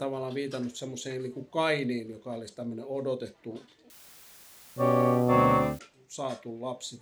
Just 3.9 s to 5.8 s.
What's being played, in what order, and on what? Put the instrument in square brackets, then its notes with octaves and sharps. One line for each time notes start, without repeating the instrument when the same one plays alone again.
[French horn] B2 [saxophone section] C#4 G4 D5 [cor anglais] C#5
[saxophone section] D2 C4 D5 [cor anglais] F#3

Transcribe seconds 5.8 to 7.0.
saatu lapsi,